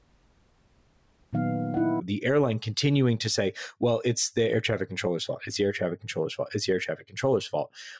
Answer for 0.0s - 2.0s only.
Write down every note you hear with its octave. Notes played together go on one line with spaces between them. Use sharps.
A#2 D#3 F#3 B3 D#4 F5
D#4 E4 D#5 F#5